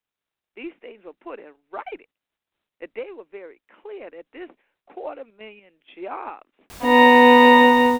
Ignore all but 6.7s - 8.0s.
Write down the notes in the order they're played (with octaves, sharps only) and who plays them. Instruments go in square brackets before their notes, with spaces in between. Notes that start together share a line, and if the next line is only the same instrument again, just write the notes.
[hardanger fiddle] B3 A#5